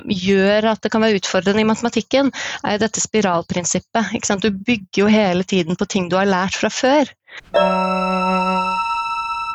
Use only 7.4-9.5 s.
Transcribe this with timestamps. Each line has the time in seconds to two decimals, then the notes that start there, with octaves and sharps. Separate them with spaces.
7.54 F#3 D5 E5 A#5 E6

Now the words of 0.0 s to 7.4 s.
gjør at det kan være utfordrende i matematikken, er dette spiralprinsippet. Du bygger jo hele tiden på ting du har lært fra før.